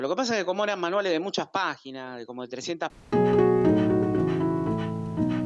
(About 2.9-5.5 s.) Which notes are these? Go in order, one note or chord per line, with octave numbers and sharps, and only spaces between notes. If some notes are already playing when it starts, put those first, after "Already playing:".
B2 F#3 G#4
G#4
F#4
A2 F#3 D#4
F#4
F#4
C#3 E3 F#4
E4
A2 E3 E4
B2 F#3 D#4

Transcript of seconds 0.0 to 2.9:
Lo que pasa es que como eran manuales de muchas páginas, de como de 300